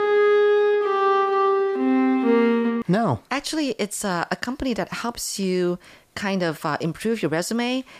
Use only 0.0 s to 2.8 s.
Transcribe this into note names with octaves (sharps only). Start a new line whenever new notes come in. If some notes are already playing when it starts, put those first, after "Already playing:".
Already playing: G#4
G4
G4
C4
A#3